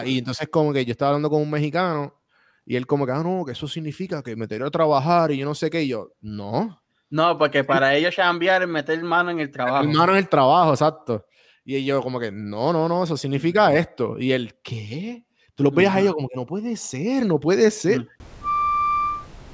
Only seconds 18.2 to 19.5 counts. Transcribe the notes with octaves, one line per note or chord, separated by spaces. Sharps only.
D6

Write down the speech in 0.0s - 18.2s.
Y entonces como que yo estaba hablando con un mexicano y él como que, ah, no, que eso significa que meteré a trabajar y yo no sé qué. Y yo, no. No, porque para ellos chambear es meter mano en el trabajo. mano en el trabajo, exacto. Y yo como que, no, no, no, eso significa esto. Y él, ¿qué? Tú lo veías a ellos como que no puede ser, no puede ser.